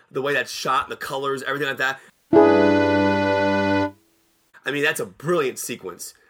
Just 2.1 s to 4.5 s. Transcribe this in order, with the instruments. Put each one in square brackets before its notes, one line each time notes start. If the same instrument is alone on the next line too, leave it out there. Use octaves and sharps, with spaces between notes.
[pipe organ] G2 B4 [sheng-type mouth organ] D4 [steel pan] E4 G#4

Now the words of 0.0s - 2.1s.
The way that's shot, the colors, everything like that.